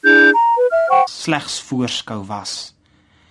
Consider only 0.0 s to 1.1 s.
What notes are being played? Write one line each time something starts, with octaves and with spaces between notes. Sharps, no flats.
D4 E4 G#4 G6
A#5
B4
E5 F6
C5 F#5 G5 C#6